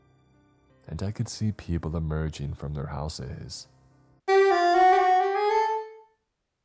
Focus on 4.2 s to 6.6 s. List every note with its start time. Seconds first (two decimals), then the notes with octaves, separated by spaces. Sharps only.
4.28 G4
4.51 F4
4.74 F#4
4.92 G4
4.97 F#4
5.20 G4
5.36 G#4
5.50 A4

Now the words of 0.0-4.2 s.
And I could see people emerging from their houses.